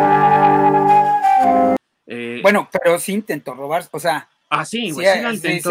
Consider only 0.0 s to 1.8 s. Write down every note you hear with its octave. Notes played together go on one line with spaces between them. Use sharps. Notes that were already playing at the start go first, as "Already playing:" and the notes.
Already playing: D3 G3 D4 G4 G#5
G#5
G#5
G5
G#2 G3 C4 F5 G5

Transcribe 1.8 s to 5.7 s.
Eh, bueno, pero sí intentó robar, o sea... Ah, sí, güey, sí, lo intentó.